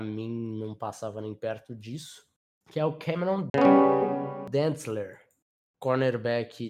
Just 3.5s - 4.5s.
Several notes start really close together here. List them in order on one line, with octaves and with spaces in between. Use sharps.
C#3 B3 C#4 G3